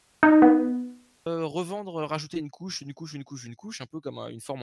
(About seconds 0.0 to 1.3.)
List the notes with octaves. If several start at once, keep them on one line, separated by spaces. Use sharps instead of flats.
D#4
B3